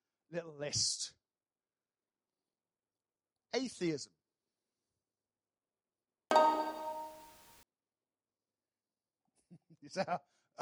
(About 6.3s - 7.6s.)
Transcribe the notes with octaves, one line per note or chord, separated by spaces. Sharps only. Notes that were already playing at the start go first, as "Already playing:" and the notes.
D#4 A#5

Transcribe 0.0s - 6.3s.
little list? Atheism.